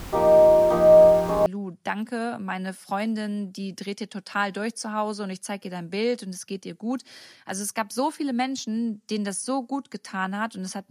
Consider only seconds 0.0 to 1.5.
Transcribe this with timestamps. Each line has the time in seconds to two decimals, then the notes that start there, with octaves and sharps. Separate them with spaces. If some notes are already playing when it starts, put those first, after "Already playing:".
0.12 F3 A#3 D#4 G4
0.70 F3 A#3 D#4 G4
1.28 G#3 C#4 F4